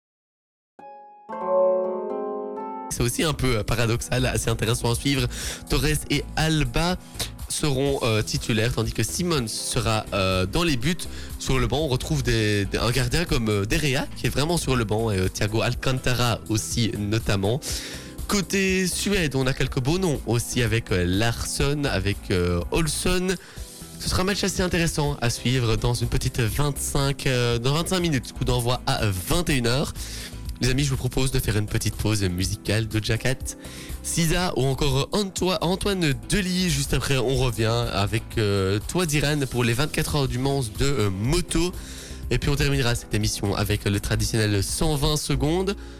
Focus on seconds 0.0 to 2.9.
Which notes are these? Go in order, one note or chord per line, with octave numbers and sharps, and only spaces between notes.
G#5
A3 C5
F#3
G#3
C4
C4 A4